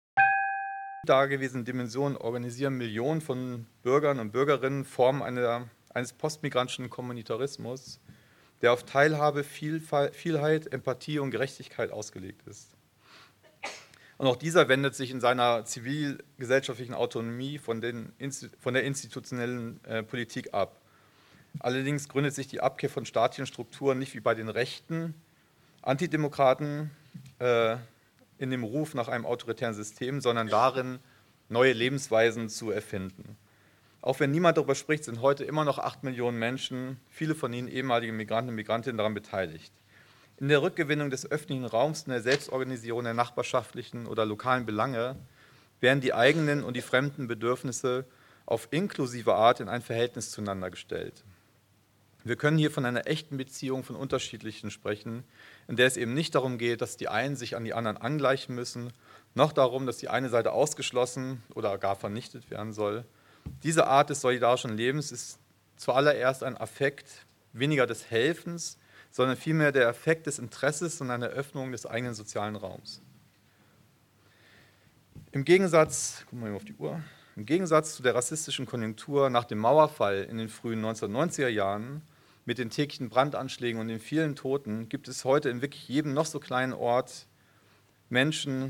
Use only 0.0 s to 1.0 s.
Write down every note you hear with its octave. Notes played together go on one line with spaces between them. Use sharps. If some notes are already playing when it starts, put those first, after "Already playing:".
G5 G6 G#6 D#7